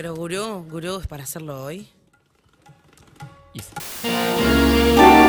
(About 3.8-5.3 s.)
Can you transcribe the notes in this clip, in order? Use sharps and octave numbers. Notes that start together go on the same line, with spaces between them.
F3 A#3
C#2 E3 A#3 C#4
C#2 C#4 D#4 F#4 G4 A5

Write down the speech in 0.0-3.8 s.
Pero gurú, gurú es para hacerlo hoy. Y